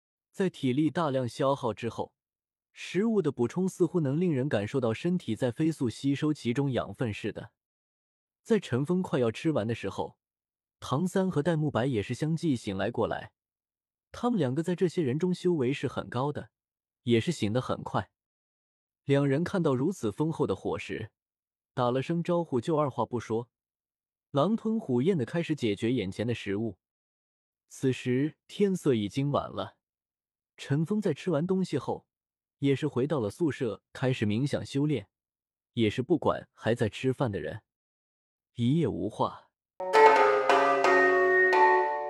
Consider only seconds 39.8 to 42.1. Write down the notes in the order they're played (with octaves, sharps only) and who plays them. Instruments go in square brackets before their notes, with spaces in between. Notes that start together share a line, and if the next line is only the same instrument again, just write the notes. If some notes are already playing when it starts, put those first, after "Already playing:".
Already playing: [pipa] F#3
[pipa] D3 [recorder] A4
[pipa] C#3
[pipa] C3 [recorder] G#4
[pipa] C#3 [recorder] G4
[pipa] C#3 [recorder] F#4
[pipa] D3